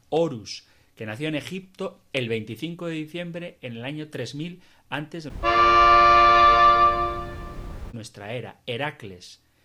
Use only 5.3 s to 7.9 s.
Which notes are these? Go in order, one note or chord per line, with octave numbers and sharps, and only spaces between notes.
F4 D5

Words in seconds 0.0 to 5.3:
Horus, que nació en Egipto el 25 de diciembre en el año 3000 antes de